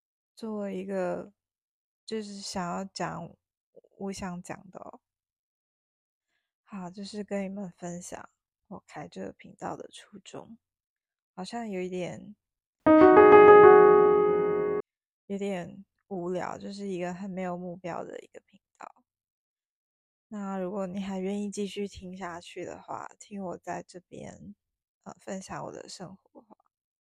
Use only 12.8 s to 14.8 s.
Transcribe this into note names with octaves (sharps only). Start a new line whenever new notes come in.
D#4
F#4
G#4
G#4
G#4
F#4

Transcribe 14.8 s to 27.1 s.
有点无聊，就是一个很没有目标的一个频道。那如果你还愿意继续听下去的话，听我在这边呃分享我的生活话，